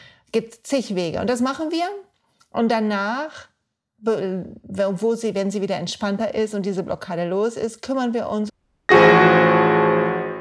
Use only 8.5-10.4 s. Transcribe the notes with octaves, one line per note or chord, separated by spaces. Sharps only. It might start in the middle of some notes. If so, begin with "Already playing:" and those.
A1 F3 F#4 G#4 A#6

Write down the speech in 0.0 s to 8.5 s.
Gibt zig Wege. Und das machen wir. Und danach, wo sie, wenn sie wieder entspannter ist und diese Blockade los ist, kümmern wir uns